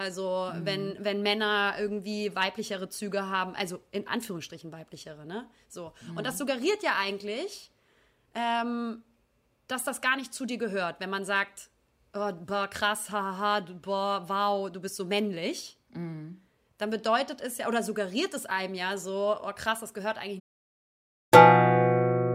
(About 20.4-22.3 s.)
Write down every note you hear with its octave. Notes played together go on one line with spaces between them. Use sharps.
B2 F3 D#4 B4 G#5